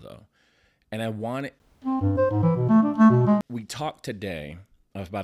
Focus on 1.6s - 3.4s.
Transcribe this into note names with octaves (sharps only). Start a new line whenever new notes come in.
C4
G2
C5
G#2
E3
B2
A3
D4
A3
B2
G#3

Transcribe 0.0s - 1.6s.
though. And I want it,